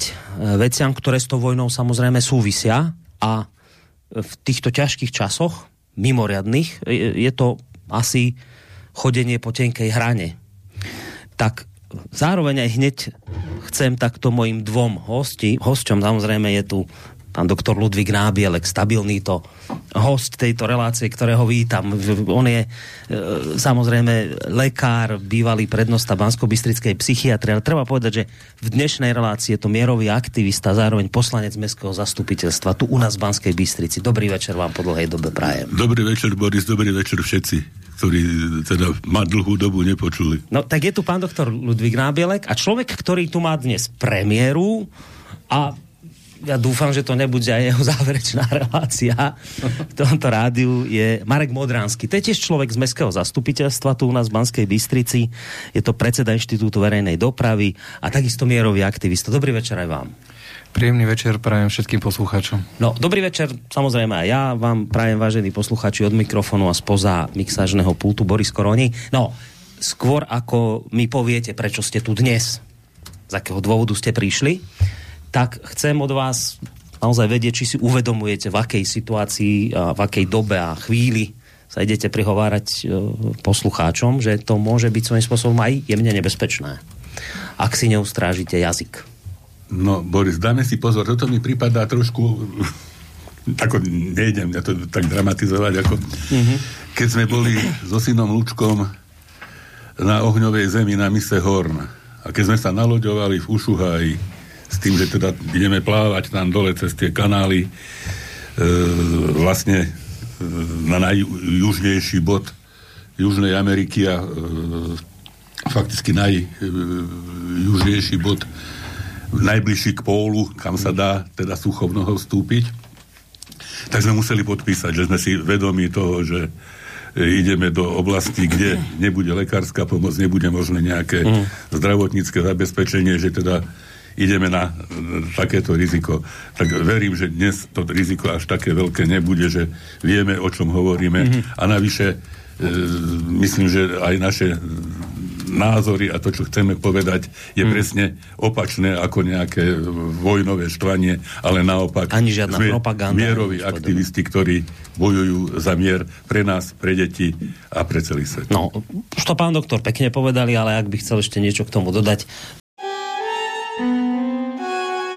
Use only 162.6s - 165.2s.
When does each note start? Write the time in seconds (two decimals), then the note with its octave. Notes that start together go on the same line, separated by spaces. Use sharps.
162.81 G4 G#5
163.21 A4 A#5
163.77 B3
164.12 C4
164.59 F#4 G#5